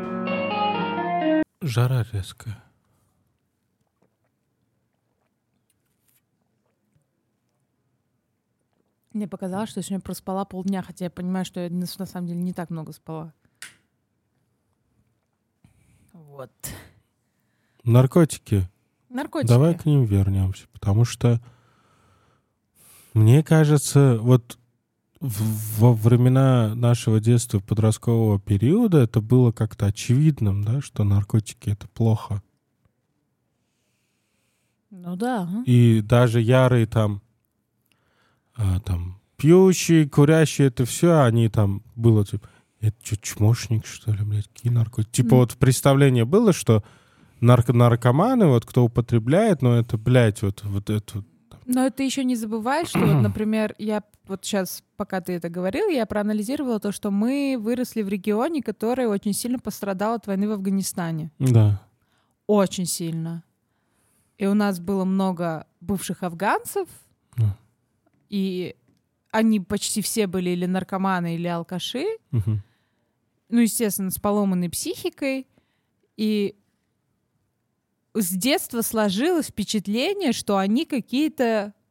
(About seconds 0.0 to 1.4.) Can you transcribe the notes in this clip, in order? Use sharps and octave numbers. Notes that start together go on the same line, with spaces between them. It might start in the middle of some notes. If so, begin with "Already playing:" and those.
Already playing: A#2 F#3
G#2 C#5
G#4
F3 A#4
F4
D#4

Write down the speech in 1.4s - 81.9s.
Жара резкая. Мне показалось, что я сегодня проспала полдня, хотя я понимаю, что я на самом деле не так много спала. Вот. Наркотики. Наркотики. Давай к ним вернемся, потому что мне кажется, вот во времена нашего детства, подросткового периода, это было как-то очевидным, да, что наркотики это плохо. Ну да. ага. И даже ярые там, а, там пьющие, курящие, это все, они там было типа, это что, чмошник, что ли, блядь, какие наркотики? Типа М. вот представление было, что нарко наркоманы, вот кто употребляет, но это, блядь, вот, вот это Но это еще не забывай, что, вот, например, я вот сейчас, пока ты это говорил, я проанализировала то, что мы выросли в регионе, который очень сильно пострадал от войны в Афганистане. Да. Очень сильно. И у нас было много бывших афганцев, Да. и они почти все были или наркоманы, или алкаши. Мгм. ну, естественно, с поломанной психикой. И с детства сложилось впечатление, что они какие-то